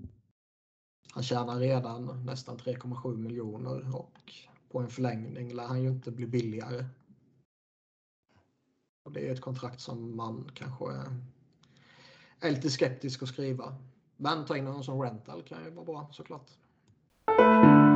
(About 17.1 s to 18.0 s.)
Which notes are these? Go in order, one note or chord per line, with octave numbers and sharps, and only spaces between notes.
A4
A3 B4
D3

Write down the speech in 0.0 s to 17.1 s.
han tjänar redan nästan 3,7 miljoner och på en förlängning lär han ju inte bli billigare. Och det är ett kontrakt som man kanske är, lite skeptisk att skriva. Men ta in honom som rental kan ju vara bra såklart.